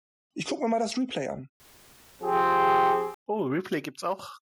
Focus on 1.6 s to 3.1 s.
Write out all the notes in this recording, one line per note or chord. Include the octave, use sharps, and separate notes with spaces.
F3 C4 G4 G#4